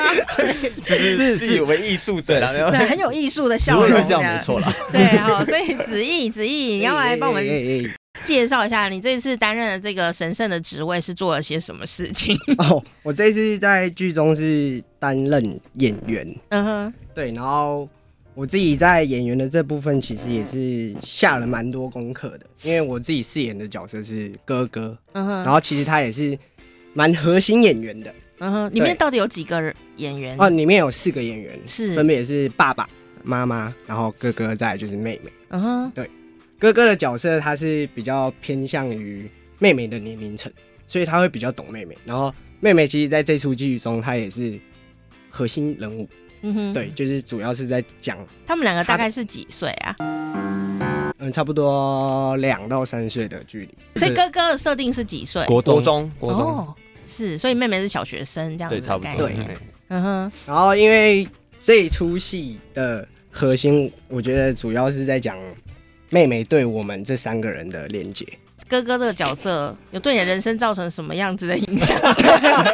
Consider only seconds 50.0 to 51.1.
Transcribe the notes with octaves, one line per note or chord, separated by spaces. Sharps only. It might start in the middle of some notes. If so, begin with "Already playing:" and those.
Already playing: D#3 F5
G2
D2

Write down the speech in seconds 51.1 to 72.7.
嗯，差不多两到三岁的距离。所以哥哥的设定是几岁？国中，国中哦，是，所以妹妹是小学生这样子。对，差不多。对，嗯哼。然后因为这一出戏的核心，我觉得主要是在讲妹妹对我们这三个人的连结。哥哥这个角色有对你的人生造成什么样子的影响？